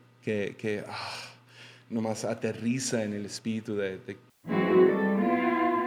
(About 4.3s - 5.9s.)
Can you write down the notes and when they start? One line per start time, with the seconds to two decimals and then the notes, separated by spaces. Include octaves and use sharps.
4.46 E3 F#3 G#3 C4 E4 F#4
4.85 G3 A4
5.17 B3 E4 F4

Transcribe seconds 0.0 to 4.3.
que, que ah, nomás aterriza en el espíritu de, de-